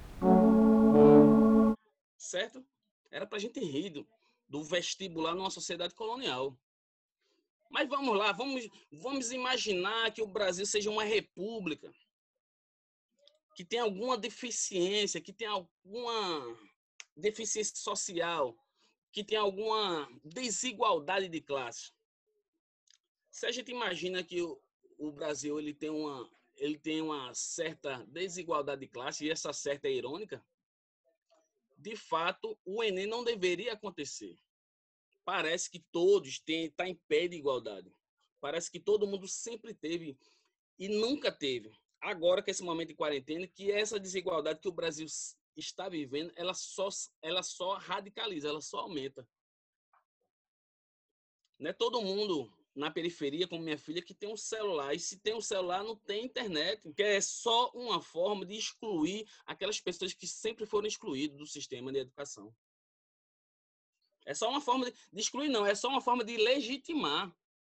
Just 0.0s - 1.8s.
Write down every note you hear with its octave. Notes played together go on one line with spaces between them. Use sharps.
F#3 A3 C#4
D3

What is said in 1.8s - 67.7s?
certo? Era para a gente rir do, do vestibular numa sociedade colonial. Mas vamos lá, vamos, vamos imaginar que o Brasil seja uma república, que tem alguma deficiência, que tem alguma deficiência social, que tem alguma desigualdade de classe. Se a gente imagina que o, o Brasil ele tem uma ele tem uma certa desigualdade de classe e essa certa é irônica, de fato, o Enem não deveria acontecer. Parece que todos têm tá em pé de igualdade. Parece que todo mundo sempre teve e nunca teve. Agora que esse momento de quarentena, que essa desigualdade que o Brasil está vivendo, ela só ela só radicaliza, ela só aumenta. Não é todo mundo na periferia, como minha filha, que tem um celular. E se tem um celular, não tem internet. Que é só uma forma de excluir aquelas pessoas que sempre foram excluídas do sistema de educação. É só uma forma de, de excluir, não. É só uma forma de legitimar.